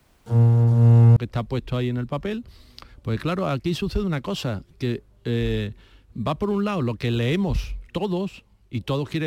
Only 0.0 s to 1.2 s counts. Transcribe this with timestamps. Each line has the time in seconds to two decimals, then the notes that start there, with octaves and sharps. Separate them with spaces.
0.28 A#2
0.71 A#2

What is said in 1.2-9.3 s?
que está puesto ahí en el papel. Pues claro, aquí sucede una cosa, que eh, va por un lado lo que leemos todos, y todos quiere